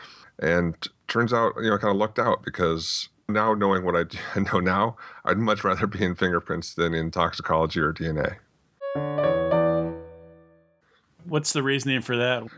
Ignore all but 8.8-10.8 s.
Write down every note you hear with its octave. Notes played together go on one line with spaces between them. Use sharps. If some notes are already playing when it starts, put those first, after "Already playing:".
Already playing: C#5
D3
D5
E2 C#5
E2 D5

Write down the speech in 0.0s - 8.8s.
And turns out, you know, I kind of lucked out because now knowing what I know now, I'd much rather be in fingerprints than in toxicology or DNA.